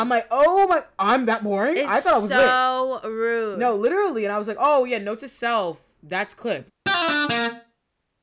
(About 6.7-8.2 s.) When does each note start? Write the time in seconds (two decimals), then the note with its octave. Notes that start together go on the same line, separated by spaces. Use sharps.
6.87 G4
6.94 F4
7.02 E4
7.09 D4
7.29 A#3